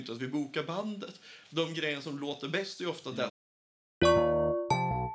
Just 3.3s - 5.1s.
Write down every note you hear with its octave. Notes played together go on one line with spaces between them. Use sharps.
E2 F4 D5 C#6
D#2
C3 F3 A5
B1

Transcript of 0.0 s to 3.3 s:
inte att vi bokar bandet. De grejer som låter bäst är ju ofta det